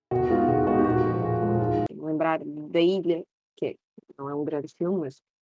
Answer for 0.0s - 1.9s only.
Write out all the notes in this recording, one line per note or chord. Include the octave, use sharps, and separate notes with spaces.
B2 F#4
G#3 B3 D#4 F4
B2 F#4
G#3 B3 D#4 F#4
G4
A#2 F#4
F3 G#3
A#2
F3 G#3
G#2 F4